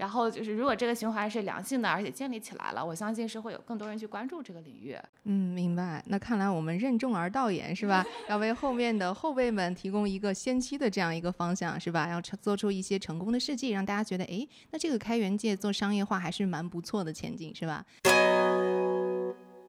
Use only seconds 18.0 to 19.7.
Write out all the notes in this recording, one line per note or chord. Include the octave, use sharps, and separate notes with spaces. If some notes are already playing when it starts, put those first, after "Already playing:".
F#3 B3 D#5 G#5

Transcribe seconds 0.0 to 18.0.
然后就是如果这个循环是良性的，而且建立起来了，我相信是会有更多人去关注这个领域。嗯，明白。那看来我们任重而道远是吧？要为后面的后辈们提供一个先期的这样一个方向是吧？要做出一些成功的事迹，让大家觉得，哎，那这个开源界做商业化还是蛮不错的前景是吧？